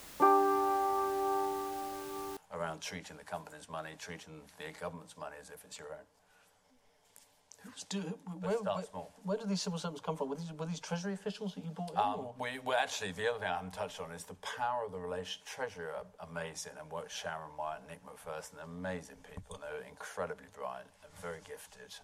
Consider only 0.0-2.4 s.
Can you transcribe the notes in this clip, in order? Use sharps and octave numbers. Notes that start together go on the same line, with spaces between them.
D4 G4